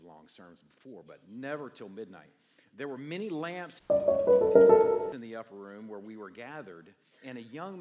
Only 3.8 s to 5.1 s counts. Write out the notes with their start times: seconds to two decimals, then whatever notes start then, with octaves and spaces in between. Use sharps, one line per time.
3.90 D5
4.08 C#5
4.27 B4
4.41 A4
4.55 A#4
4.69 A4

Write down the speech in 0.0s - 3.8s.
long sermons before, but never till midnight. There were many lamps